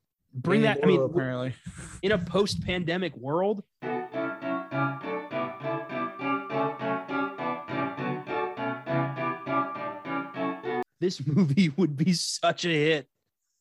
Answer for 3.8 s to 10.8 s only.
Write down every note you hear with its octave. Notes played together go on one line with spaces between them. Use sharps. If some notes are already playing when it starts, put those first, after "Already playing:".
E3 B3 F#4 A4
G3 C#4 E4 A4
F#3 C#4 E4
C#3 G3 C#4 E4 G4
F#3 A3 D4 A4
A2 G3 B3 E4 G4
D3 A3 E4 A4
G3 B3 E4 G4
G3 C#4 G4
D3 A3 C#4 E4 A4
F#3 A3 C#4
G3 C#4 G4
E3 B3 D4
A2 E3 G3 C#4
D3 F#3 B3
G3 D4 F#4 A4
B2 A3 C#4
C#3 E3 G3 B3 E4
E3 B3 E4 G4
G3 C#4 E4 G4
A2 G3 D4
E3 G3 C#4
F#3 C#4 E4 A4
B3 F#4 A4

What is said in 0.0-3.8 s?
bring that. I mean, apparently, in a post pandemic world,